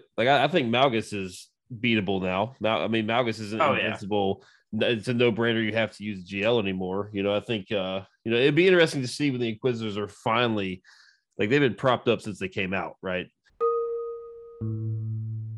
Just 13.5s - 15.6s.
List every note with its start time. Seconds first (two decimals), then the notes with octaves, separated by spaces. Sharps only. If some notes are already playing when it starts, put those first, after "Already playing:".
13.61 A#4 D#6
14.61 A2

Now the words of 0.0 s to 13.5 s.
like I, I think Malgus is beatable now. Mal, I mean Malgus isn't Oh, invincible. N- It's a no brainer. You have to use GL anymore. You know, I think uh, you know it'd be interesting to see when the Inquisitors are finally like they've been propped up since they came out, right?